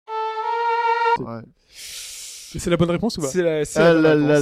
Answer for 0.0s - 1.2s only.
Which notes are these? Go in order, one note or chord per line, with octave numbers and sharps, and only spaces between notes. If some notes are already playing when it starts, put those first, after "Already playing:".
A4
A#4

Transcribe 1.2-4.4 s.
ça, ouais. C'est la bonne réponse ou pas C'est la, c'est Ah la